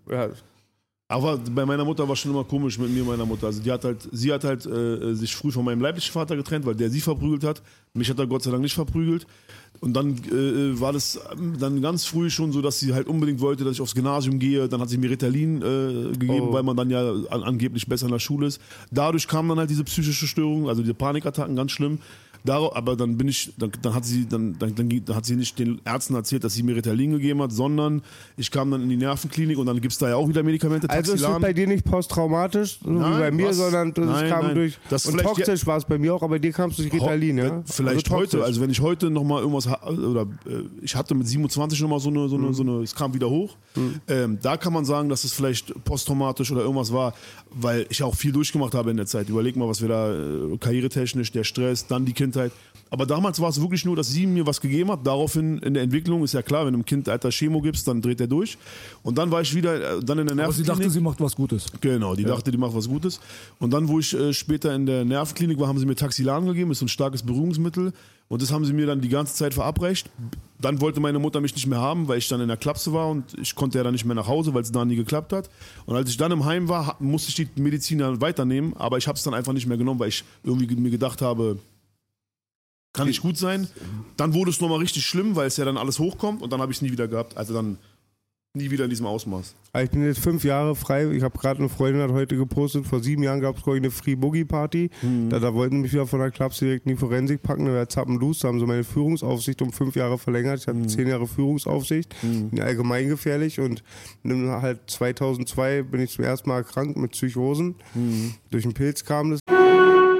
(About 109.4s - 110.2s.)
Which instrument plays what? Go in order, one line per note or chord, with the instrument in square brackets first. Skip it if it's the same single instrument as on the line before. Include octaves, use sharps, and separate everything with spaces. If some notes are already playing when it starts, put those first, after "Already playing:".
[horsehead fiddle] F#4